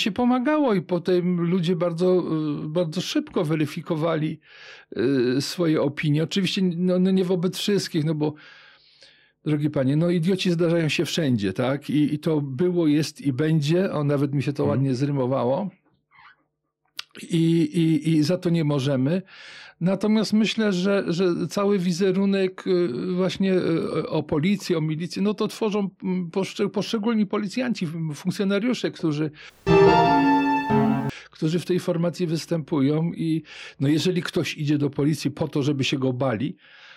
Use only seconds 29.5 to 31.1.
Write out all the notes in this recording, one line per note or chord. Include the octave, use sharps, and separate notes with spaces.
D#3 E3 G4 A5
A#4 F5 A#5
C#4
C#3 A3 C4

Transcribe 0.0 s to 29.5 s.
I się pomagało i potem ludzie bardzo, bardzo szybko weryfikowali y, swoje opinie. Oczywiście no, no nie wobec wszystkich, no bo drogi panie, no idioci zdarzają się wszędzie, tak? I, i to było, jest i będzie, o nawet mi się to mhm. ładnie zrymowało. I, i, I za to nie możemy. Natomiast myślę, że, że cały wizerunek y, właśnie y, o policji, o milicji, no to tworzą poszczególni policjanci, funkcjonariusze, którzy,